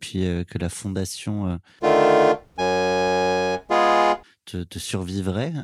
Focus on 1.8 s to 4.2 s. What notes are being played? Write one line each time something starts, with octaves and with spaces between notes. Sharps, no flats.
D3 D#3 A3 F4
F#2 G#5
G#3 B3 F4 G#4